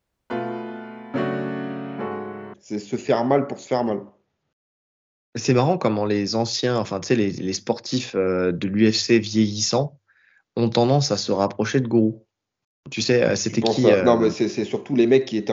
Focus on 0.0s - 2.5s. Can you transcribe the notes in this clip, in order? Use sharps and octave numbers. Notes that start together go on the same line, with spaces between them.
B2 A3 F4 B4
C#3 F#3 A3 D4 F#4
G#2 G#3 C#4 F#4 A4